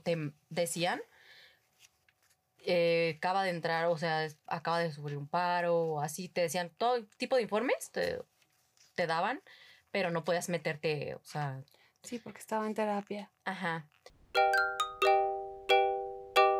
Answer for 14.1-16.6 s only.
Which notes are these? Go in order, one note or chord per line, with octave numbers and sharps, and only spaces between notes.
G4 B4 D#5 G5 F6
G6
F6
D#6
G4 B4 D#5 G5 D#6
G4 B4 D#5 G5
G4 B4 D#5 G5 D6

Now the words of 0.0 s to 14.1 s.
Te decían, eh, acaba de entrar, o sea, acaba de sufrir un paro, o así, te decían todo tipo de informes, te, te daban, pero no podías meterte, o sea, Sí, porque estaba en terapia. ajá.